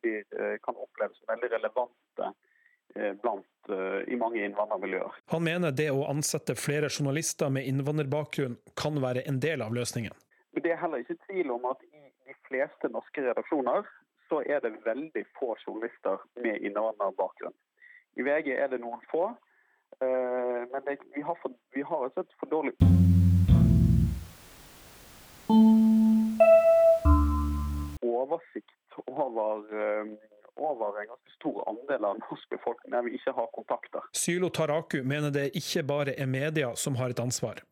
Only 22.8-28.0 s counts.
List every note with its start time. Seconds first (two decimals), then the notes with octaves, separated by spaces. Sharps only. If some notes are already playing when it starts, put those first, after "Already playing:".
22.81 F#2 F3 C4
23.48 B1 F2 A2 E3
25.49 A3
26.40 E5
27.05 D2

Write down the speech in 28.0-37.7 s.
oversikt over over en ganske stor andel av norsk befolkning der vi ikke har kontakter. Sylo Taraku mener det ikke bare er media som har et ansvar.